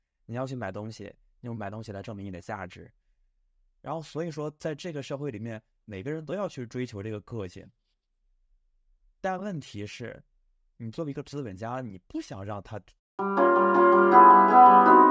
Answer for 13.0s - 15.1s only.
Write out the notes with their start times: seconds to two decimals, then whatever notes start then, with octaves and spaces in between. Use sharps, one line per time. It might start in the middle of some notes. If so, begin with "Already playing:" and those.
13.19 G3
13.37 A#3 C#4 F4
13.56 G3
13.74 A#3 C#4 F4
13.92 G3
14.11 B3 E4 G#4
14.30 G3
14.48 B3 E4 G#4
14.66 G3
14.86 C4 D#4 F#4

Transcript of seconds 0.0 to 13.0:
你要去买东西，用买东西来证明你的价值。然后，所以说，在这个社会里面，每个人都要去追求这个个性。但问题是，你作为一个资本家，你不想让他